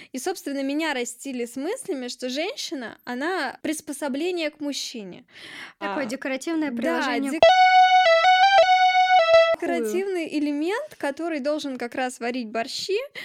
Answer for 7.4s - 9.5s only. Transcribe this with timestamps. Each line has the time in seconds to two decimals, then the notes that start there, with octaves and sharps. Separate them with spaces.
7.43 E5
7.49 F#5
8.05 E5
8.24 F#5
8.43 G5
8.58 E5
8.63 F#5
9.19 E5
9.34 E5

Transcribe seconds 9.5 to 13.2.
декоративный элемент, который должен как раз варить борщи,